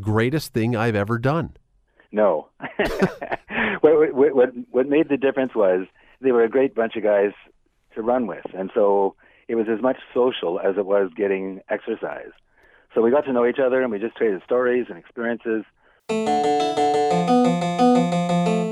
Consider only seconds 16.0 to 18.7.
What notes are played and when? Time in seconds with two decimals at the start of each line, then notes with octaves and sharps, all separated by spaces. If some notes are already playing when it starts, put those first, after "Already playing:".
16.10 A3
16.27 D3
16.44 D3
16.60 E4
16.77 D3
16.94 D3
17.11 F3
17.28 B3
17.45 F3
17.62 F3
17.79 B3
17.95 F3
18.12 F3
18.29 F3
18.46 A3